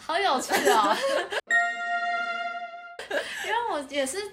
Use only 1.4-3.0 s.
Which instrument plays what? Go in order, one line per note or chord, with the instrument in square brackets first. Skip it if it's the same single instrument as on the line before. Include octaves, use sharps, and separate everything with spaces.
[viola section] F5 [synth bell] A#6